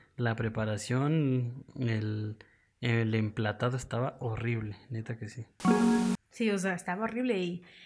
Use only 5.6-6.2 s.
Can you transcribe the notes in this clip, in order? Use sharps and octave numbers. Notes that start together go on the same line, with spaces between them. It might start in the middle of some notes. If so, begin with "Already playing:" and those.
F#3 A#3 G#4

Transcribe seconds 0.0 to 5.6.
la preparación, el, el emplatado estaba horrible, neta que sí.